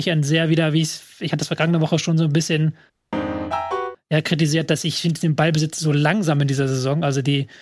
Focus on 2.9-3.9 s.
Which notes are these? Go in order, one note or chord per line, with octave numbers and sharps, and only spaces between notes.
F2 G#2 D#3 C4 D4 D#4
E5 G5 G#5 A#5 E6
F#4 G4 B4 C#6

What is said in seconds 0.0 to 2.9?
ich ein sehr wieder, wie ich, ich hatte das vergangene Woche schon so ein bisschen